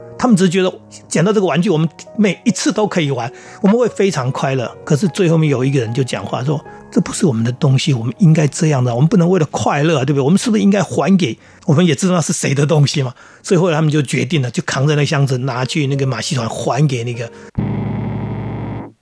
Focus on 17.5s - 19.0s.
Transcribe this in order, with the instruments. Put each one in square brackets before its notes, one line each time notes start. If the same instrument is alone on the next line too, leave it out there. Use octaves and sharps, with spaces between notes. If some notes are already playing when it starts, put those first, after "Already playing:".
[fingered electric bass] B1 A2 D3 G3